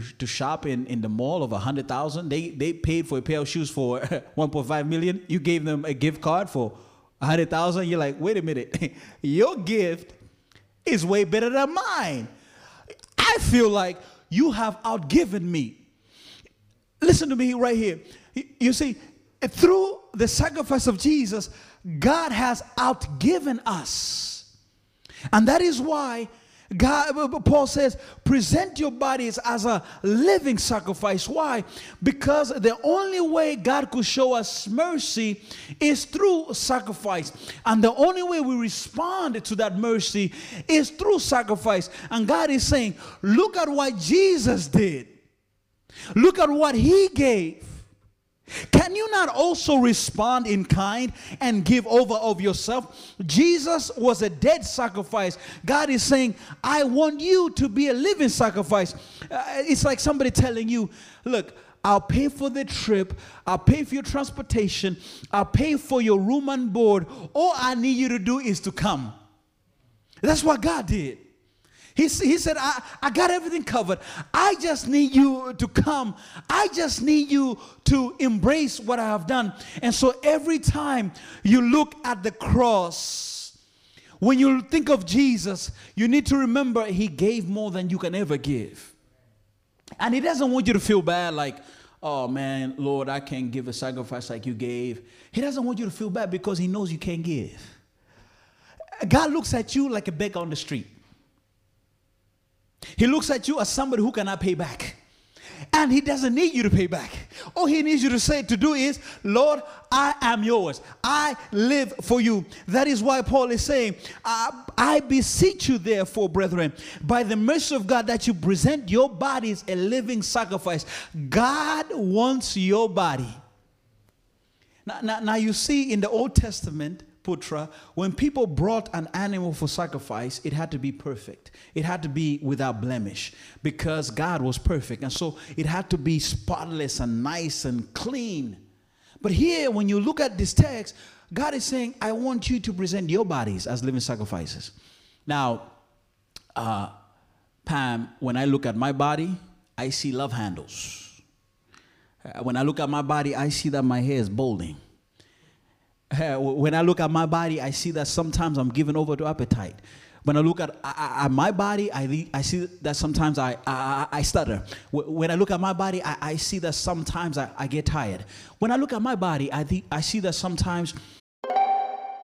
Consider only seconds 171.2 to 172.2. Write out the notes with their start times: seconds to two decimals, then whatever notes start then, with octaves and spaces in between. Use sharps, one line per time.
171.44 C5
171.50 F#5
171.56 G5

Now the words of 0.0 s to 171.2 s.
to shop in, in the mall of a hundred thousand. They they paid for a pair of shoes for 1.5 million. You gave them a gift card for a hundred thousand. You're like, wait a minute, your gift is way better than mine. I feel like you have outgiven me. Listen to me right here. You see, through the sacrifice of Jesus, God has outgiven us. And that is why God, uh, Paul says, present your bodies as a living sacrifice. Why? Because the only way God could show us mercy is through sacrifice. And the only way we respond to that mercy is through sacrifice. And God is saying, look at what Jesus did, look at what He gave. Can you not also respond in kind and give over of yourself? Jesus was a dead sacrifice. God is saying, I want you to be a living sacrifice. Uh, it's like somebody telling you, look, I'll pay for the trip, I'll pay for your transportation, I'll pay for your room and board. All I need you to do is to come. That's what God did. He, he said, I, I got everything covered. I just need you to come. I just need you to embrace what I have done. And so every time you look at the cross, when you think of Jesus, you need to remember he gave more than you can ever give. And he doesn't want you to feel bad like, oh man, Lord, I can't give a sacrifice like you gave. He doesn't want you to feel bad because he knows you can't give. God looks at you like a beggar on the street. He looks at you as somebody who cannot pay back. And he doesn't need you to pay back. All he needs you to say to do is, Lord, I am yours. I live for you. That is why Paul is saying, I, I beseech you, therefore, brethren, by the mercy of God, that you present your bodies a living sacrifice. God wants your body. Now, now, now you see in the Old Testament, putra, when people brought an animal for sacrifice, it had to be perfect. It had to be without blemish because God was perfect. And so it had to be spotless and nice and clean. But here, when you look at this text, God is saying, I want you to present your bodies as living sacrifices. Now, uh, Pam, when I look at my body, I see love handles. Uh, when I look at my body, I see that my hair is balding. when I look at my body, I see that sometimes I'm given over to appetite. When I look at, at my body, I, I see that sometimes I, I, I stutter. When I look at my body, I, I see that sometimes I, I get tired. When I look at my body, I, I see that sometimes